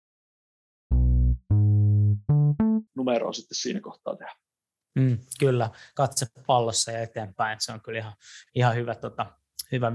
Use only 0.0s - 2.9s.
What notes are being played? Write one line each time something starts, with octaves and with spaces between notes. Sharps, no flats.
B1
G#2
D3
A3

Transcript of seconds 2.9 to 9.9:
numeroa sitten siinä kohtaa tehdä. Mm, kyllä, katse pallossa ja eteenpäin, se on kyllä ihan, ihan hyvä tota, hyvä